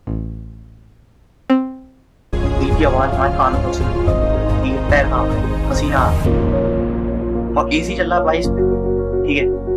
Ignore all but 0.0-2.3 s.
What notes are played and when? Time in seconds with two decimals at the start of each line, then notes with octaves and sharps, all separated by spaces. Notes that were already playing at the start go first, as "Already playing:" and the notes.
0.07 A1
1.50 C4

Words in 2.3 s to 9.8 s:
दिल की आवाज़ हमारे कानों को सुन ठीक है। पैर काम है, पसीना आ और एसी चल रहा है बाईस पे। ठीक है?